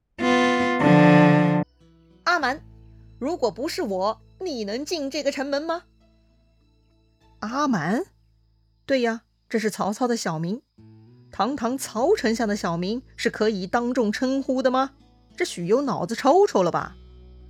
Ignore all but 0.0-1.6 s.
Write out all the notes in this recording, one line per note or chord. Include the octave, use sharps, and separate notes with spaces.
B3 F4
D3 F3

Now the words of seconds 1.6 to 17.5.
：“阿瞒，如果不是我，你能进这个城门吗？”阿瞒，对呀，这是曹操的小名，堂堂曹丞相的小名是可以当众称呼的吗？这许攸脑子抽抽了吧？